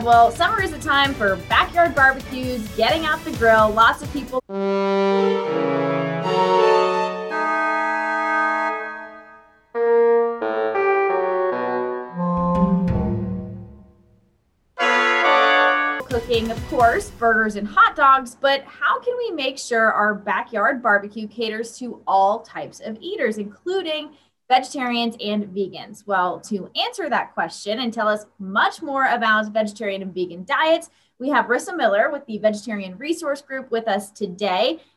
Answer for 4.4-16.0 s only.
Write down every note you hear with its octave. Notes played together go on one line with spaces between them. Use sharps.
G3
A4 A#4
C#3 E3
F#3 A4 A#4 A#5
D#5 A5
A3 D#4 G#5
A#3
A2
G4
F#3
B2
F3
C4
F#3 G3
C#2 F#2 A2
B3 F4 A4 B4 C#5 F5
D4 A4 C#5 D#5 F#5 D6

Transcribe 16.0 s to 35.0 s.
cooking, of course, burgers and hot dogs. But how can we make sure our backyard barbecue caters to all types of eaters, including vegetarians and vegans? Well, to answer that question and tell us much more about vegetarian and vegan diets, we have Rissa Miller with the Vegetarian Resource Group with us today.